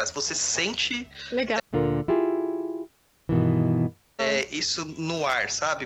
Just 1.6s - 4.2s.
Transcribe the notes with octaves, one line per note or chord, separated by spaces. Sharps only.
D2 A#2 D3 F4 A#4
E4 F4 G4 G#4
G2 B2 D#3 E3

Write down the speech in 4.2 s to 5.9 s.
é, isso no ar, sabe?